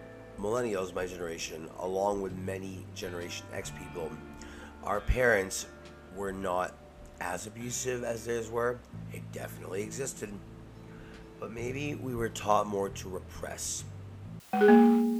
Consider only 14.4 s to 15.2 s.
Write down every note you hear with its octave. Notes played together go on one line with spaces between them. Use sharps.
G#3
G#4
A#3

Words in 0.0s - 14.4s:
millennials, my generation, along with many Generation X people, our parents were not as abusive as theirs were. It definitely existed. But maybe we were taught more to repress.